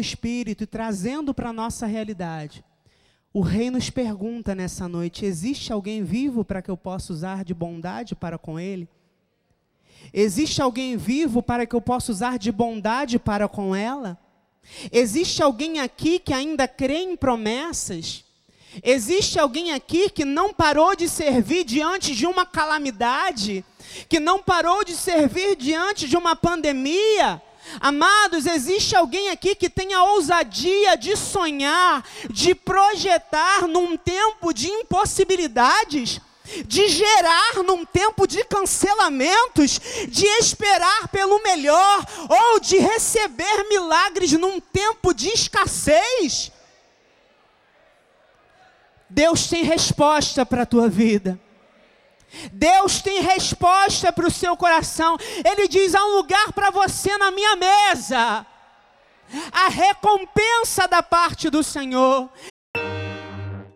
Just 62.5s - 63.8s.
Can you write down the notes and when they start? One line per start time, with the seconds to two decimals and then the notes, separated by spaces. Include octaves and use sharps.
62.75 G2 D#4 G4 A#4 E7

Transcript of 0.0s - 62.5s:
Espírito e trazendo para a nossa realidade. O rei nos pergunta nessa noite: existe alguém vivo para que eu possa usar de bondade para com ele? Existe alguém vivo para que eu possa usar de bondade para com ela? Existe alguém aqui que ainda crê em promessas? Existe alguém aqui que não parou de servir diante de uma calamidade, que não parou de servir diante de uma pandemia? Amados, existe alguém aqui que tem a ousadia de sonhar, de projetar num tempo de impossibilidades? de gerar num tempo de cancelamentos, de esperar pelo melhor ou de receber milagres num tempo de escassez. Deus tem resposta para a tua vida. Deus tem resposta para o seu coração. Ele diz: há um lugar para você na minha mesa. A recompensa da parte do Senhor